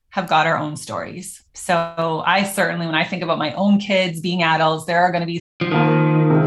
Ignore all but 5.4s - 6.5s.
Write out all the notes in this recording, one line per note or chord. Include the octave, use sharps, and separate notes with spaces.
F3
D#3 F3 A#3 F4 A#4
C3 G#3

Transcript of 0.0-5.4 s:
have got our own stories. So I certainly, when I think about my own kids being adults, there are going to be